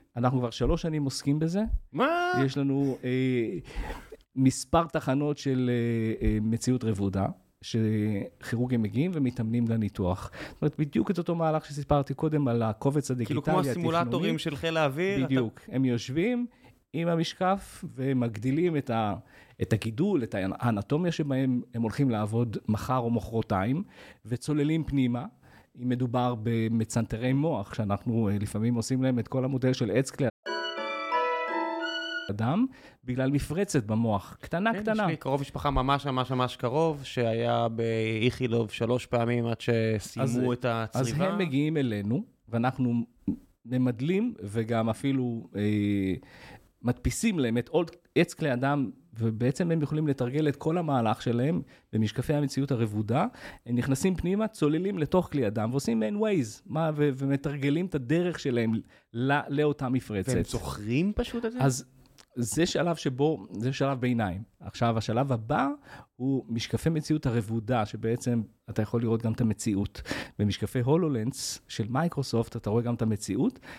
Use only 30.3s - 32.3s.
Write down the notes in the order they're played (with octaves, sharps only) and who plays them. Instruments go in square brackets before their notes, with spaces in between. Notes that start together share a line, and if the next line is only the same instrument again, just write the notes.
[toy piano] F4 G#4 D5 [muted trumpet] E5 [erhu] F#6
[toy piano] D#4 C#5 [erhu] D6
[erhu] B4 [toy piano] D#5 B5
[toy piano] E4 F4 D5 [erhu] A5
[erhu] F#6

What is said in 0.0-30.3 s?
אנחנו כבר שלוש שנים עוסקים בזה. מה? יש לנו אה, מספר תחנות של אה, אה, מציאות רבודה. שכירורגים מגיעים ומתאמנים לניתוח. זאת אומרת, בדיוק את אותו מהלך שסיפרתי קודם על הקובץ הדיגיטלי התכנוני. כאילו כמו הסימולטורים של חיל האוויר. בדיוק, אתה... הם יושבים עם המשקף ומגדילים את, ה, את הגידול, את האנטומיה שבהם הם הולכים לעבוד מחר או מחרתיים, וצוללים פנימה. אם מדובר במצנתרי מוח, שאנחנו אה, לפעמים עושים להם את כל המודל של עץ כלי